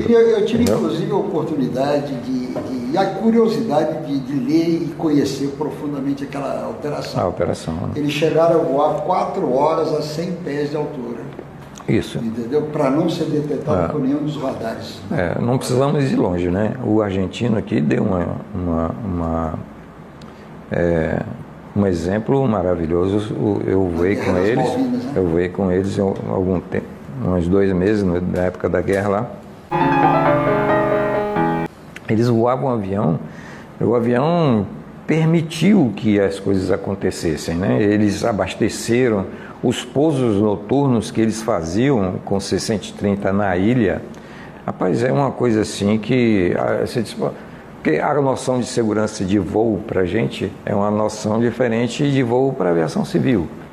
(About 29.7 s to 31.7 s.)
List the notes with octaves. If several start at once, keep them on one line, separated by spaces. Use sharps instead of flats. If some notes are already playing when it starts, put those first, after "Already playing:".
Already playing: D#2 F3 G#5 B5
C#3 A5
G#5
D#2 G5
E5
C2 D5
G#3
C2 D#5
G#3
G#3
E2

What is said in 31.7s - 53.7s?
eles voavam um avião, o avião permitiu que as coisas acontecessem, né? Eles abasteceram os pousos noturnos que eles faziam com 630 na ilha. Rapaz, é uma coisa assim que ah, porque a noção de segurança de voo para a gente é uma noção diferente de voo para a aviação civil.